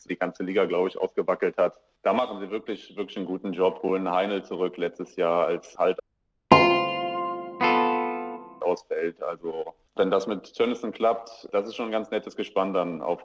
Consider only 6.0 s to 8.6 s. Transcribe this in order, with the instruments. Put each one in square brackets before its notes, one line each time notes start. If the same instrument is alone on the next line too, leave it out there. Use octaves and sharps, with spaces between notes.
[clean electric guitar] F4 [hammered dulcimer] C6
[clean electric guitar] B3 F4 A4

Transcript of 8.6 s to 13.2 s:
ausfällt. Also wenn das mit Tönnissen klappt, das ist schon ein ganz nettes Gespann dann auf